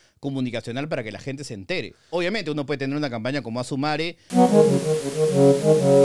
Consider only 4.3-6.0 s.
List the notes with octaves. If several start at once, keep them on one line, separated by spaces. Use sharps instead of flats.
F#3 B3
D#3 G#3
C#3 F#3
D#3
C#3
D#3
C#3 F#3
D#3 G#3
C#3 F#3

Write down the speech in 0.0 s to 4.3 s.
comunicacional para que la gente se entere. Obviamente uno puede tener una campaña como Asumare,